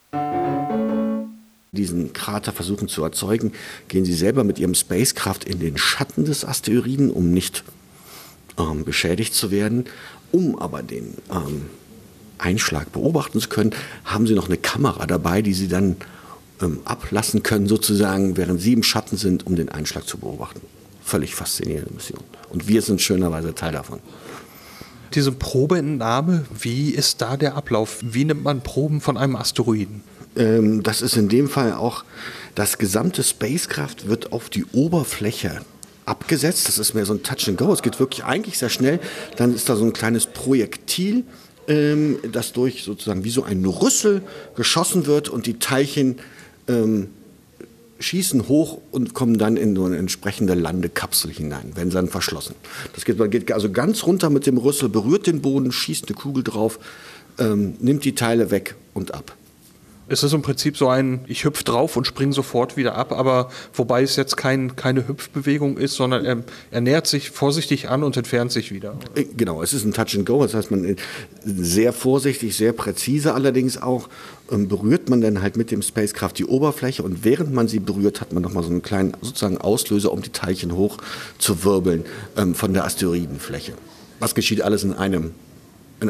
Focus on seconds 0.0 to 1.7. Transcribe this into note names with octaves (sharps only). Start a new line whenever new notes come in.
D3
D3 F3
C#3
D3
A3 C#4
A3 C#4